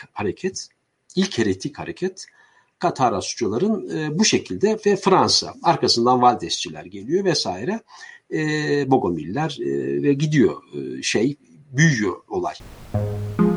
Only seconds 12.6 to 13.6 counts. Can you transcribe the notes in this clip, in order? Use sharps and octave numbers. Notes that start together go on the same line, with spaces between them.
G#2
F3 G#3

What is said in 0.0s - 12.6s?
hareket, ilk heretik hareket Katarasçuların e, bu şekilde ve Fransa arkasından Valdesçiler geliyor vesaire e, Bogomiller e, ve gidiyor e, şey büyüyor olay.